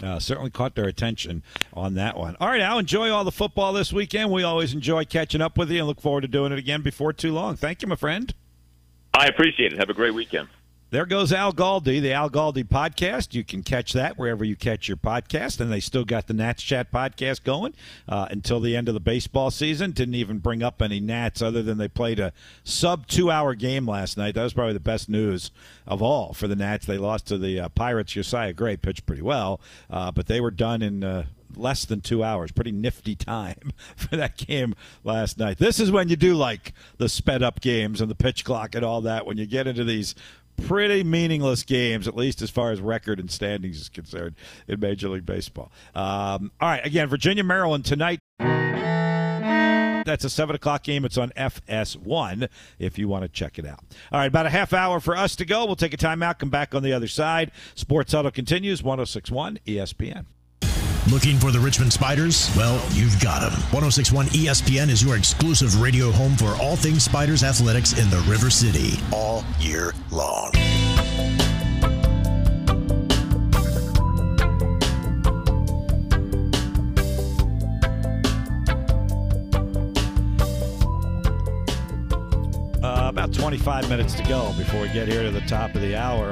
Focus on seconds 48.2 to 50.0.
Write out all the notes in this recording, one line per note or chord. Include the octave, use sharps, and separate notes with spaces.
B2 D#3
E3 A4
A3 D#4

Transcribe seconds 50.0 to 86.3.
That's a 7 o'clock game. It's on FS1 if you want to check it out. All right, about a half hour for us to go. We'll take a timeout, come back on the other side. Sports Huddle continues, 1061 ESPN. Looking for the Richmond Spiders? Well, you've got them. 1061 ESPN is your exclusive radio home for all things Spiders athletics in the River City all year long. About 25 minutes to go before we get here to the top of the hour.